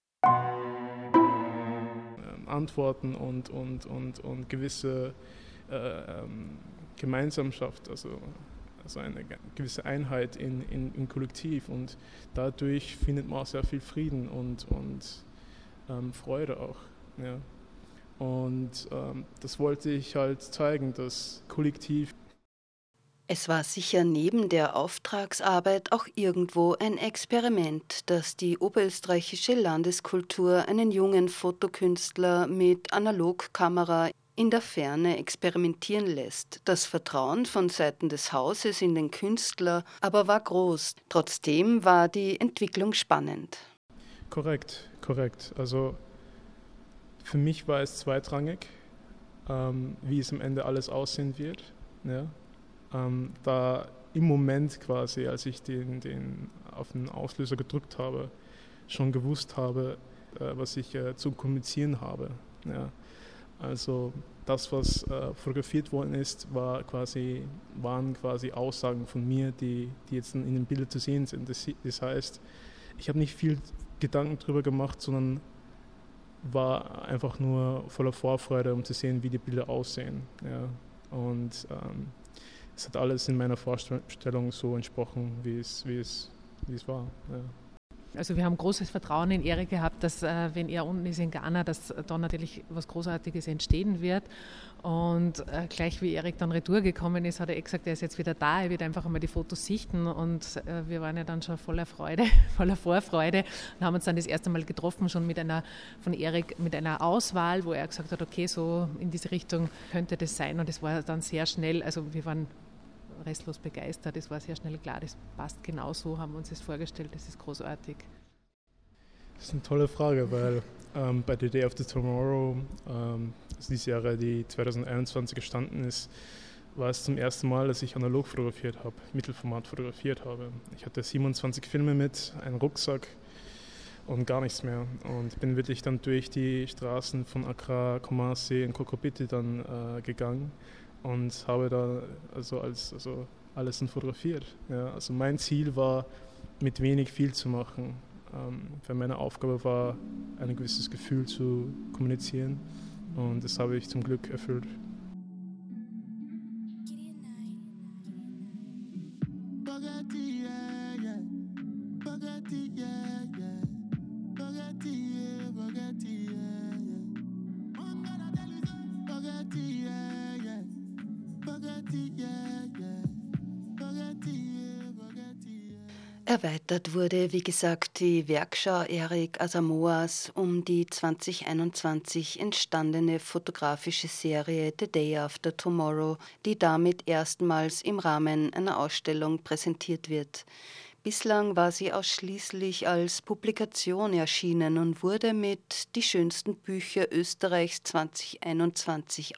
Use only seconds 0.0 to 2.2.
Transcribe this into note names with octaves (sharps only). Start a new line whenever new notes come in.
B2 F#5 C6
A#2 C4 E4 B5